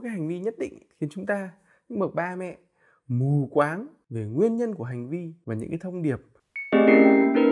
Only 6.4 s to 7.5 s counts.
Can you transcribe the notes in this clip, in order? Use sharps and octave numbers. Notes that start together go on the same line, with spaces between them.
C#7
A3 C4 G4 G#4 D5 D#5
C#4 E4 G4 A#4 C7 C#7
G5
A#3
C#4 D#4 A#4 B4